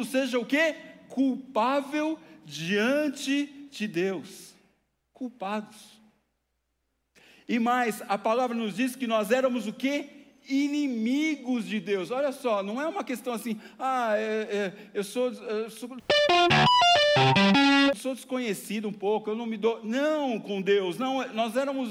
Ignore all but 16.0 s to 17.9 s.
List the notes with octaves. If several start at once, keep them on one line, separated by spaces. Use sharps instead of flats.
D5
F4
D2
B5
F5
D5
C3
G3
C#4